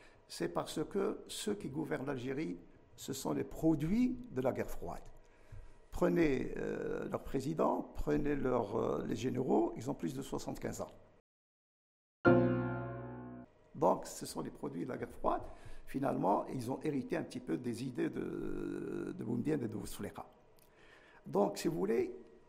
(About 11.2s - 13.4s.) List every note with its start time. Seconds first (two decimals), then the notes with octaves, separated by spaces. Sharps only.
12.25 B1 C4 F4 F6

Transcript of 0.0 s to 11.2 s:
c'est parce que ceux qui gouvernent l'Algérie, ce sont les produits de la guerre froide. Prenez leur président, prenez leur, les généraux, ils ont plus de 75 ans.